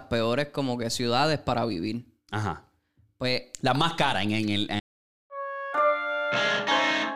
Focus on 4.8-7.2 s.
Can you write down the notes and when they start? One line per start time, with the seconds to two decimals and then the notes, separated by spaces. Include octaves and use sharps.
5.32 C#5
5.74 D4 D5 F5
6.33 C2 G#3
6.68 A3 C#4 D#4 C5 A#5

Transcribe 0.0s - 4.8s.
peores como que ciudades para vivir. Ajá. Pues, La más cara en, en el- en